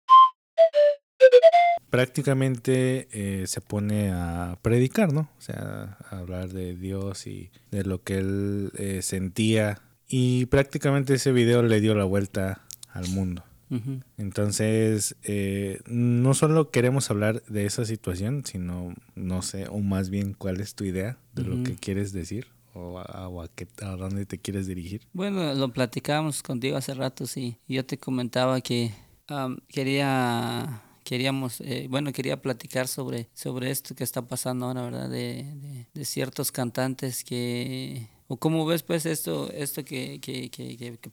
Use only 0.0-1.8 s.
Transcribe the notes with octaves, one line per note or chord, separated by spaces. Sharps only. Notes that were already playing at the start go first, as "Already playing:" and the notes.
C6
E5
D5
C5
B4
E5
F5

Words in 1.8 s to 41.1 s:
Prácticamente eh, se pone a predicar, ¿no? O sea, a hablar de Dios y de lo que él eh, sentía. Y prácticamente ese video le dio la vuelta al mundo. Entonces, eh, no solo queremos hablar de esa situación, sino, no sé, o más bien cuál es tu idea de lo que quieres decir o a, o a qué- a dónde te quieres dirigir. Bueno, lo platicábamos contigo hace rato, sí. Yo te comentaba que am, quería, queríamos, eh, bueno, quería platicar sobre, sobre esto que está pasando ahora, ¿verdad? De, de, ciertos cantantes que, o cómo ves pues esto, esto que, que, que, que-